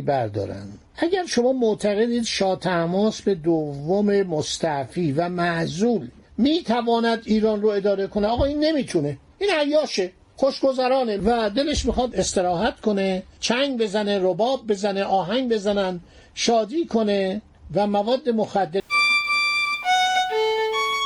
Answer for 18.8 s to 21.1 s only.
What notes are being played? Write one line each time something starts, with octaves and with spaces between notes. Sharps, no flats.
D6
D6
F#5
A4
C#6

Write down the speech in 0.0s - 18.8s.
بردارن. اگر شما معتقدید شاه تماس به دوم مستعفی و معزول می‌تواند ایران رو اداره کنه آقا این نمی‌تونه. این عیاشه. خوشگذرانه و دلش می‌خواد استراحت کنه چنگ بزنه رباب بزنه آهنگ بزنن شادی کنه و مواد مخدر.